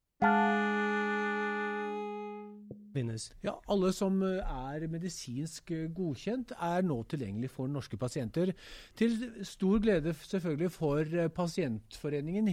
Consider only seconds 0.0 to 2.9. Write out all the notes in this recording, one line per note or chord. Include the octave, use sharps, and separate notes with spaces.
G#3 D4 G#4 F5 F#5 A5